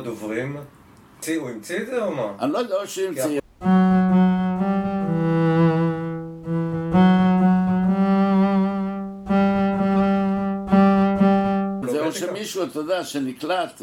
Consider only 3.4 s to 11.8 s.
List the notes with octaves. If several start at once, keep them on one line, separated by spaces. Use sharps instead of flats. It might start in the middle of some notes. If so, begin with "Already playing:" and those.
F#3
F#3
G3
E3
E3
F#3
F#3
G3
G3
G3
G3
G3